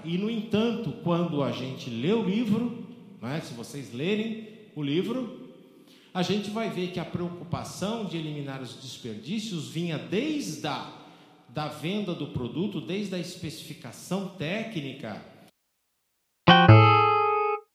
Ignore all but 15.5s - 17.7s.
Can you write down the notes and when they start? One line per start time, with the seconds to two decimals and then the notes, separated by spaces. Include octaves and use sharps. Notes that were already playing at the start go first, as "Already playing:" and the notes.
16.48 F3 F#4 G5
16.68 A2 G#4 A4